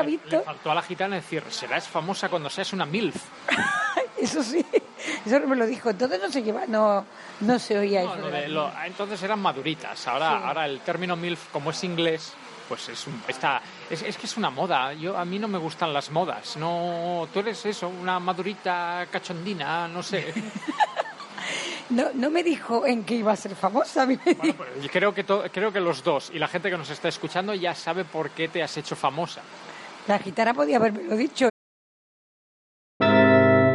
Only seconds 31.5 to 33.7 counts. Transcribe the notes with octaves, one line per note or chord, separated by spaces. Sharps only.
G#2 C3 A#4 E5 E6 A6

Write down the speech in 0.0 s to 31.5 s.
Le Víctor. faltó a la gitana decir, serás famosa cuando seas una MILF. Eso sí, eso no me lo dijo. Entonces no se lleva, no, no se oía No, eso. lo de entonces eran maduritas. Ahora, ahora el término MILF, como es inglés, pues es, un- está, es, es que es una moda. Yo, a mí no me gustan las modas. No, tú eres eso, una madurita cachondina, no sé. No, no me dijo en qué iba a ser famosa. Bueno, yo creo que, to- creo que los dos y la gente que nos está escuchando ya sabe por qué te has hecho famosa. La gitana podía haberme dicho,